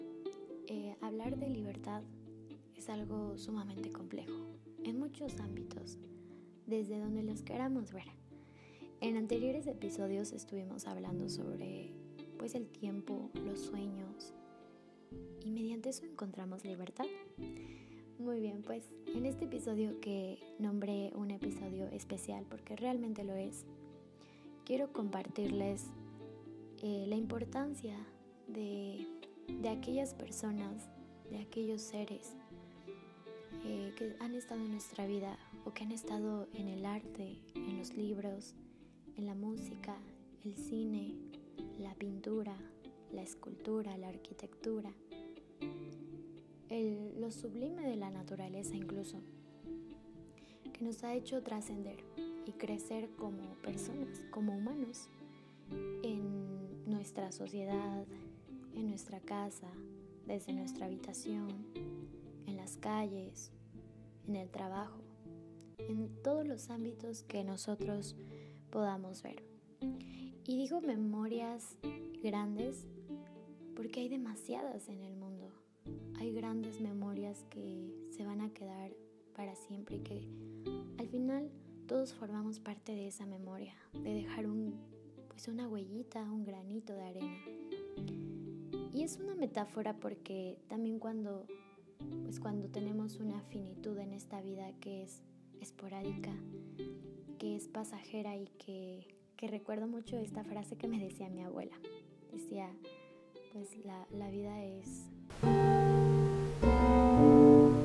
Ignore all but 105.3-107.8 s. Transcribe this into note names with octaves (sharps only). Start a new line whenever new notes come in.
D3 A#3 G4
C2 A#3 B3 A4 C5
A#2 D3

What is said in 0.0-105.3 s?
eh, hablar de libertad es algo sumamente complejo en muchos ámbitos, desde donde los queramos ver. En anteriores episodios estuvimos hablando sobre pues el tiempo, los sueños y mediante eso encontramos libertad. Muy bien, pues en este episodio que nombré un episodio especial porque realmente lo es, quiero compartirles eh, la importancia de, de aquellas personas, de aquellos seres eh, que han estado en nuestra vida o que han estado en el arte, en los libros, en la música, el cine, la pintura, la escultura, la arquitectura, el, lo sublime de la naturaleza incluso, que nos ha hecho trascender y crecer como personas, como humanos, en nuestra sociedad, en nuestra casa, desde nuestra habitación, calles, en el trabajo, en todos los ámbitos que nosotros podamos ver. Y digo memorias grandes porque hay demasiadas en el mundo. Hay grandes memorias que se van a quedar para siempre y que al final todos formamos parte de esa memoria, de dejar un, pues una huellita, un granito de arena. Y es una metáfora porque también cuando pues cuando tenemos una finitud en esta vida que es esporádica, que es pasajera y que, recuerdo mucho esta frase que me decía mi abuela. Decía, pues la, vida es,